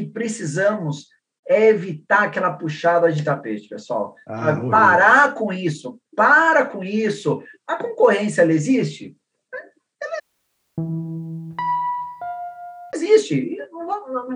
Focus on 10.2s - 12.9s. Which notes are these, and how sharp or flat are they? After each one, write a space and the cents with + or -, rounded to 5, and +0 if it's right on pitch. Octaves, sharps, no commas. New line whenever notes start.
E3 -20
B5 -15
F5 +15